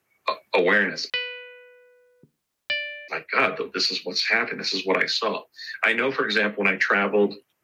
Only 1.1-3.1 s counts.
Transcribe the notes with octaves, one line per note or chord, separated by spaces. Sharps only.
B4
D5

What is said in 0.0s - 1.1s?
awareness.